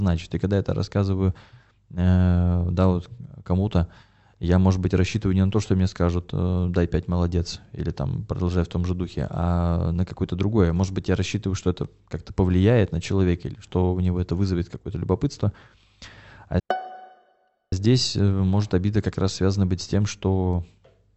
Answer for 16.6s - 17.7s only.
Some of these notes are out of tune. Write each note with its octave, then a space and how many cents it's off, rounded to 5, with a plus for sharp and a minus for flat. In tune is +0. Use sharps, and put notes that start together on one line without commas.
F#5 +15